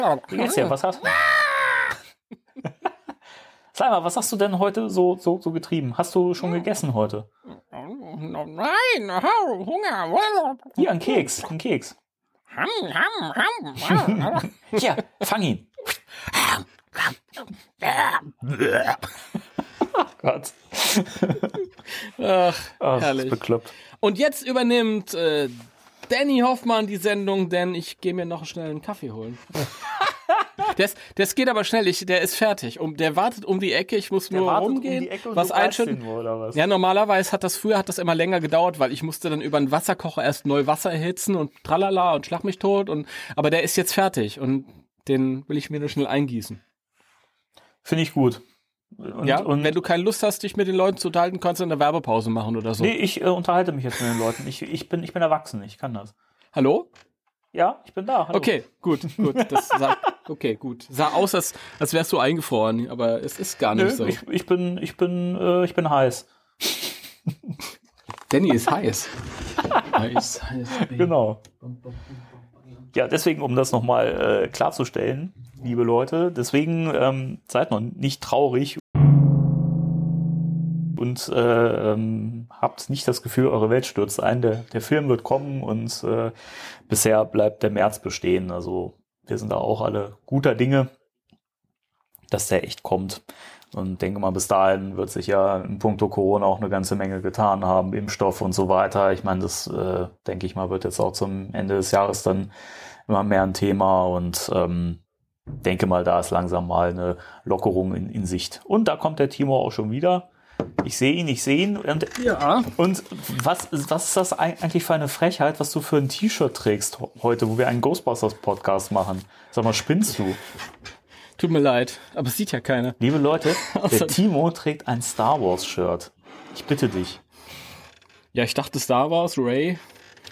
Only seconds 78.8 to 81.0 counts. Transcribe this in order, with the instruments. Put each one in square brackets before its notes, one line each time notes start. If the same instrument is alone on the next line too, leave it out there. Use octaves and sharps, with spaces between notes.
[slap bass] C#3 E3 B3 D4